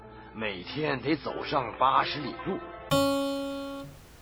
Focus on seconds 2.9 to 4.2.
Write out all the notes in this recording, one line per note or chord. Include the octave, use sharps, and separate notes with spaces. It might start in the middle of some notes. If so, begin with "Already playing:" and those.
C#4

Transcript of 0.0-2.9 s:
每天得走上八十里路，